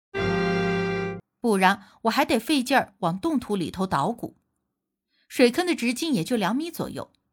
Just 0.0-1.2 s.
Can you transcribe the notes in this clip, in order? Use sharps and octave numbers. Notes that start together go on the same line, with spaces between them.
G#1 F3 G4 F5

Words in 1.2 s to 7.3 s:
不然我还得费劲儿往冻土里头捣鼓。水坑的直径也就两米左右，